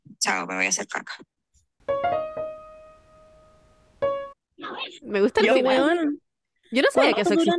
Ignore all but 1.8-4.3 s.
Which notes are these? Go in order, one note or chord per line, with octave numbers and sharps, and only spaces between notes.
C#5
F5
D#5
D#5
C#5